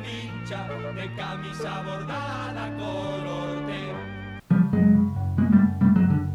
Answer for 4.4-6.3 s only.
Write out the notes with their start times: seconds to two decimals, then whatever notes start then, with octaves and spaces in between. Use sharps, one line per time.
4.51 C#3 F3 G3
4.73 F#2 F#3 G#3
4.95 C#3
5.16 F#2
5.37 C#3 G#3 A#3
5.52 G3 A3
5.60 F#2
5.81 C#3 G3 A3
5.96 F#3 G#3
6.04 F#2
6.10 D3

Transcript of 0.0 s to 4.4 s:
vincha, de camisa bordada color té.